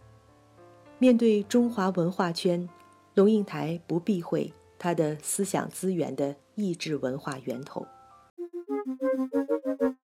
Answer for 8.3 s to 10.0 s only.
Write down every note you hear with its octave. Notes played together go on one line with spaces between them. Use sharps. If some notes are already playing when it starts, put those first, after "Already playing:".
F4
F4
C#4 G#4
C4
C#4 C5
C#4
C4
C#4 A#4 C#5
D#4 A#4 C#5
C#4 C5 D#5
C4 A#4 C#5